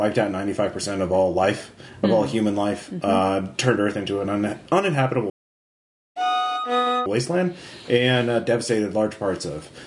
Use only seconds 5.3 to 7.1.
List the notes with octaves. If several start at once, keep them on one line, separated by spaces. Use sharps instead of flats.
F#5 D#6
B3 D#6